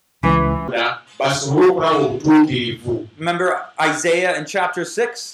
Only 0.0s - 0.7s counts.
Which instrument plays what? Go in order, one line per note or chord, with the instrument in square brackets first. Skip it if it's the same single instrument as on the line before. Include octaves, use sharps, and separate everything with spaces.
[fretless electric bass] C#2 [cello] E3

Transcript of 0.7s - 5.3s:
Remember Isaiah in chapter 6?